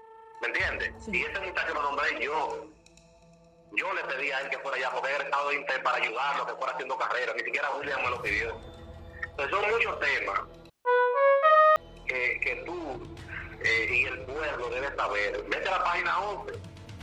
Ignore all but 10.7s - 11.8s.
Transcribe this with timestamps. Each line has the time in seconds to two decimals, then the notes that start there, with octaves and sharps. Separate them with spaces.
10.86 B4
11.15 C#5
11.43 D#5